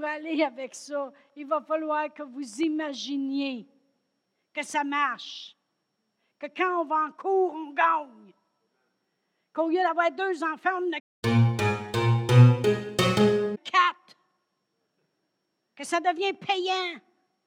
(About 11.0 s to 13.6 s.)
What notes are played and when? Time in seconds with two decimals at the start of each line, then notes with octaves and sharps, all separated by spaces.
11.24 A#2
11.59 G#2
11.94 A#2
12.29 B2
12.64 G#3
12.99 F#3
13.17 G#3